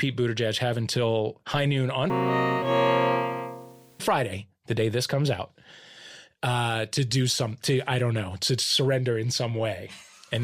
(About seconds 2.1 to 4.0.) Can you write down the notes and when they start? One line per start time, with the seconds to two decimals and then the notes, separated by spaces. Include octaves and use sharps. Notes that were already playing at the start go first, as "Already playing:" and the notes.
Already playing: C3 F#3 A#3
2.28 D#5
2.64 C3 F3 A#3 C#5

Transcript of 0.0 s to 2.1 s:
Pete Buttigieg have until high noon on